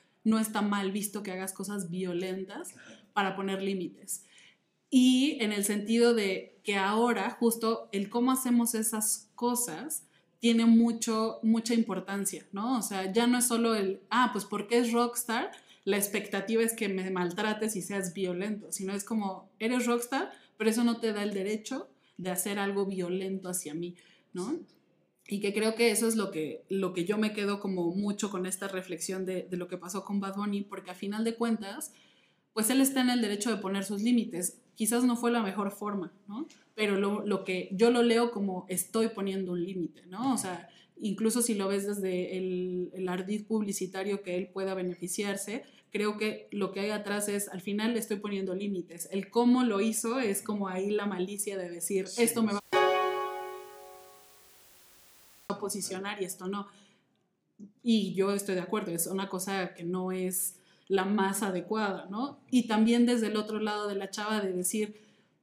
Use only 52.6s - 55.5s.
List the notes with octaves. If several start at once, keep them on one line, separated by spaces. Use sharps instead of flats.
F#4 G#4 C#5 F#5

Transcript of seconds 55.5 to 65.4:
a posicionar y esto no. Y yo estoy de acuerdo, es una cosa que no es la más adecuada, ¿no? Y también desde el otro lado de la chava de decir,